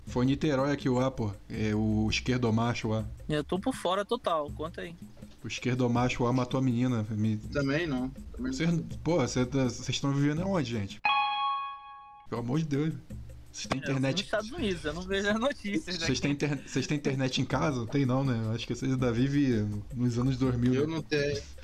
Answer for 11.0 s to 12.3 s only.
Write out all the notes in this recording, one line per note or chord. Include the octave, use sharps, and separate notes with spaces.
G#5 C#6